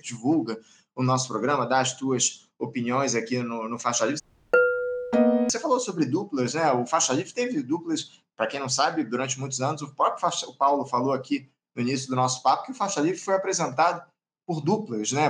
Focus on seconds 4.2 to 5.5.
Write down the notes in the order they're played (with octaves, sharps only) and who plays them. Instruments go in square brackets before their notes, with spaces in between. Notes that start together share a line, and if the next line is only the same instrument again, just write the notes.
[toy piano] B4
[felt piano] A#3 B3 D#5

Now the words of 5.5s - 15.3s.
Você falou sobre duplas, né? O Faixa Livre teve duplas, para quem não sabe, durante muitos anos. O próprio Faixa, o Paulo falou aqui no início do nosso papo que o Faixa Livre foi apresentado por duplas, né?